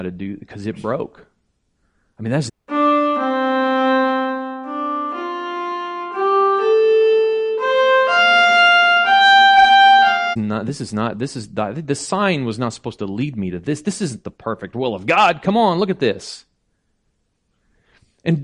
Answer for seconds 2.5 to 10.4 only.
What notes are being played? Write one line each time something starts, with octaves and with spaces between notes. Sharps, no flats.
D4
C4
D4
F4
G4
A4
C5
F5
G5
G5
F5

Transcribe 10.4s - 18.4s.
not, this is not, this is, the sign was not supposed to lead me to this. This isn't the perfect will of God. Come on, look at this. And